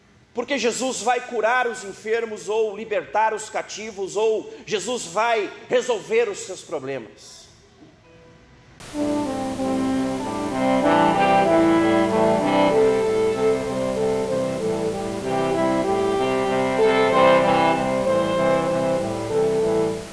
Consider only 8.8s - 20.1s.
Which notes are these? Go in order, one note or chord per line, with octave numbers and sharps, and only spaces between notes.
A2 G3 D4
A2 G3 C4
A2 G3 C4
C3 G3
A2 G3 D4
C3 G3 C4
A2 E3 G3 D4
C3 E3 G3 G4
A2 E3 G3 E4
A2 G3
A2 E3 G3 A3
C3 E3 G3 D4
C3 G3 A4
A2 G3
C3 G3
C3 G3 C5
C3 G3 A4
C3 E3 G3 C5
A2 E3 G3 A4
A2 G3 G4
C3 E3 G3 G4
C3 G3 E4
A2 G3 G4
C3 G3
C3 G3
C3 G3 A4
C3 E3 G3 C5
C3 E3 G3
C3 G3 C5
A2 E3 G3 C5
C3 E3 G3
C3 E3 G3 C5
A2 G3
C3 E3 G3 A4
A2 E3 G3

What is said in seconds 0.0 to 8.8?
porque Jesus vai curar os enfermos, ou libertar os cativos, ou Jesus vai resolver os seus problemas.